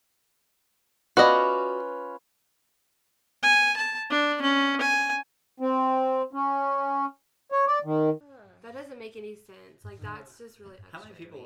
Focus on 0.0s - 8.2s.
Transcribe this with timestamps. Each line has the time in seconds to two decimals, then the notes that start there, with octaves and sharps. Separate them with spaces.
1.17 C#4 F4 F#4 B4 D5 D#5
3.43 G#5
3.77 A5
4.10 D4
4.42 C#4
4.81 G#5
5.60 C4
6.33 C#4
7.52 C#5
7.67 D5
7.84 D#3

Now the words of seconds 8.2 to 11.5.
That doesn't make any sense. Like that's just really. Extra How many people me.